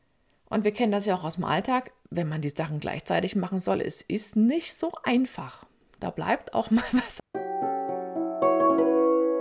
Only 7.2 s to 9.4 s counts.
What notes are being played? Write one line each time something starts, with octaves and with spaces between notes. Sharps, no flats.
F#3 G4
C#4 A4
F#3
E4
F#3 C#5
C#5
C#4
B4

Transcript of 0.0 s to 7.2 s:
Und wir kennen das ja auch aus dem Alltag, wenn man die Sachen gleichzeitig machen soll, es ist nicht so einfach. Da bleibt auch mal was